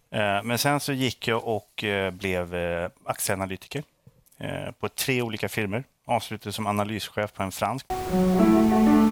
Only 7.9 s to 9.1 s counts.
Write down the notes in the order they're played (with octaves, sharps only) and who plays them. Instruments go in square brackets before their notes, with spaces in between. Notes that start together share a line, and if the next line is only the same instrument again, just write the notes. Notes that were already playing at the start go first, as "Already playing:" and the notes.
Already playing: [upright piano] F#4
[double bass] F#3
[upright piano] F#4
[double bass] A3 [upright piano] E4
[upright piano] F#4
F#4
D4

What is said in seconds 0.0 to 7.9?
Eh, men sen så gick jag och eh, blev eh, aktieanalytiker eh, på tre olika firmor. Avslutade som analyschef på en fransk